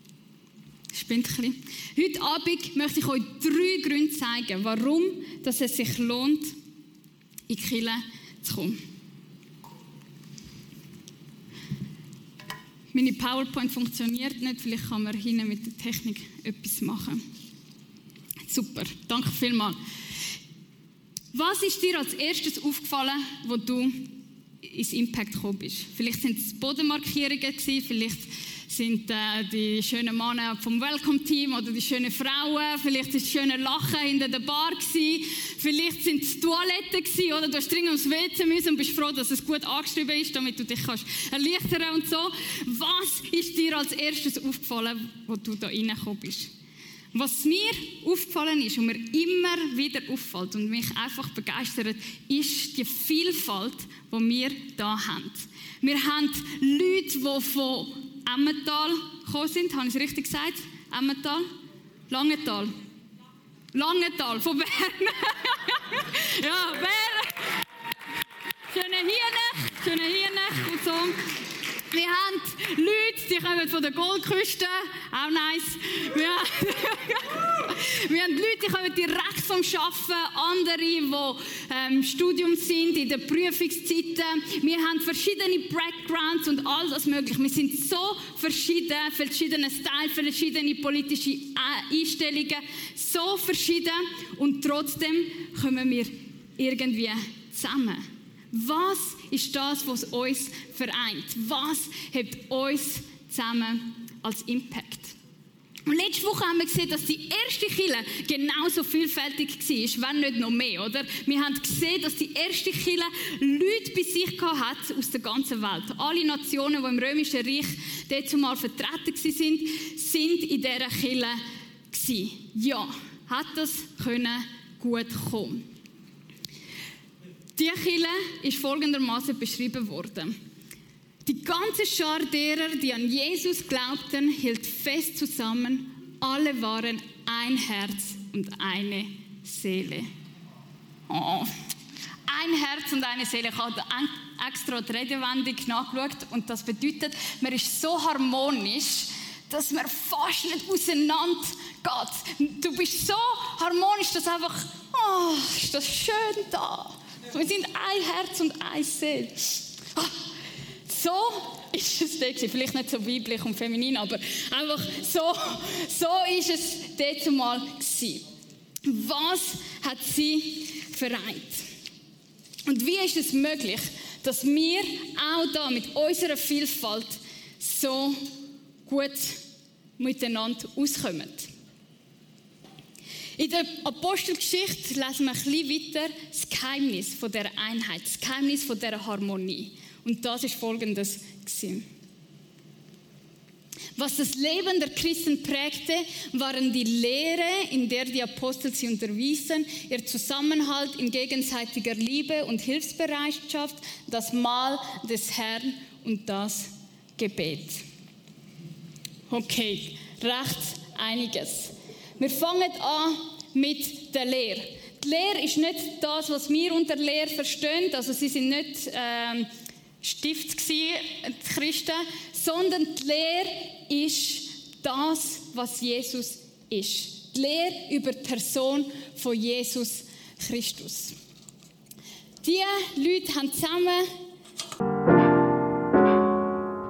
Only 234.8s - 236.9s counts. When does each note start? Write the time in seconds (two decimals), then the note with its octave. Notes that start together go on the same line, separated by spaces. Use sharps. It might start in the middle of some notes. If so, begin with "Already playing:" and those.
Already playing: D3 G3 A#3
235.06 C3 F3 A#3 D4 F4
235.93 G#3 C#4 F#4 A4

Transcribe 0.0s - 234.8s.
spinnt Heute Abend möchte ich euch drei Gründe zeigen, warum es sich lohnt, in die Kirche zu kommen. Meine PowerPoint funktioniert nicht, vielleicht kann man hinten mit der Technik etwas machen. Super, danke vielmals. Was ist dir als erstes aufgefallen, wo du ins Impact gekommen bist? Vielleicht sind es Bodenmarkierungen vielleicht sind äh, die schönen Männer vom Welcome-Team oder die schönen Frauen, vielleicht ist das schöne Lachen hinter der Bar gewesen, vielleicht sind es Toiletten gewesen, oder du hast dringend aufs WC müssen und bist froh, dass es gut angeschrieben ist, damit du dich kannst erleichtern und so. Was ist dir als erstes aufgefallen, wo du da reingekommen bist? Was mir aufgefallen ist und mir immer wieder auffällt und mich einfach begeistert, ist die Vielfalt, die wir da haben. Wir haben Leute, die von Emmental gekommen sind. Habe ich es richtig gesagt? Emmental? Langental? Langental, von Bern. ja, Bern. Schöne Hirne, schöne Hirne und so. Wir haben Leute, die kommen von der Goldküste, auch nice. Wir, wir haben Leute, die kommen direkt vom Arbeiten, andere, die ähm, im Studium sind, in den Prüfungszeiten. Wir haben verschiedene Backgrounds und all das mögliche. Wir sind so verschieden, verschiedene Style, verschiedene politische äh, Einstellungen, so verschieden und trotzdem kommen wir irgendwie zusammen. Was ist das, was uns vereint? Was hebt uns zusammen als Impact? Und letzte Woche haben wir gesehen, dass die erste Kille genauso vielfältig war, wenn nicht noch mehr, oder? Wir haben gesehen, dass die erste Kille Leute bei sich hat aus der ganzen Welt. Alle Nationen, die im Römischen Reich dort zumal vertreten sind, sind in dieser Kille Ja, hat das können gut kommen. Die Kille ist folgendermaßen beschrieben worden. Die ganze Schar derer, die an Jesus glaubten, hielt fest zusammen. Alle waren ein Herz und eine Seele. Oh. Ein Herz und eine Seele. Ich habe extra die Redewendung nachgeschaut und das bedeutet, man ist so harmonisch, dass man fast nicht auseinander geht. Du bist so harmonisch, dass einfach, oh, ist das schön da. Wir sind ein Herz und ein Seele. Ah, so ist es dort. Vielleicht nicht so weiblich und feminin, aber einfach so, so ist es dort mal gewesen. Was hat sie vereint? Und wie ist es möglich, dass wir auch da mit unserer Vielfalt so gut miteinander auskommen? In der Apostelgeschichte lesen wir ein bisschen weiter das Geheimnis von der Einheit, das Geheimnis von der Harmonie. Und das ist folgendes Was das Leben der Christen prägte, waren die Lehre, in der die Apostel sie unterwiesen, ihr Zusammenhalt in gegenseitiger Liebe und Hilfsbereitschaft, das Mahl des Herrn und das Gebet. Okay, recht einiges. Wir fangen an mit der Lehre. Die Lehre ist nicht das, was wir unter Lehre verstehen. Also sie sind nicht ähm, Stift gewesen, die Christen, sondern die Lehre ist das, was Jesus ist. Die Lehre über die Person von Jesus Christus. Die Leute haben zusammen,